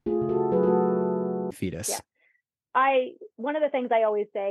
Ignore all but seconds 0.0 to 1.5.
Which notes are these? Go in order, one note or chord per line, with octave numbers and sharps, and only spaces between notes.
A3 F4 G#4
C#3
F#4 A4
C#3
F#3 G#4 B4
F#4 A4
A3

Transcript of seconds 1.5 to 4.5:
fetus yeah. i one of the things i always say